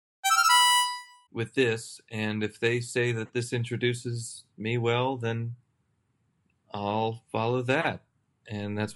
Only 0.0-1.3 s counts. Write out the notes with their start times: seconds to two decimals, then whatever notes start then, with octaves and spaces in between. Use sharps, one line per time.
0.24 G5
0.31 E6
0.37 F6
0.43 E6
0.49 B5